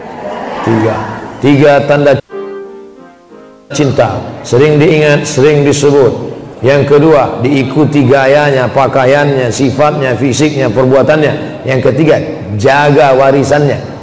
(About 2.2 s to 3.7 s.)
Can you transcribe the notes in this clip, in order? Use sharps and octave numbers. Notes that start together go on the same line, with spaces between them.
D3 F3 G#3 D4 G4
G3 A#3 D4
F3 C4
D#3 G#3 C4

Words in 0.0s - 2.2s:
Tiga. Tiga tanda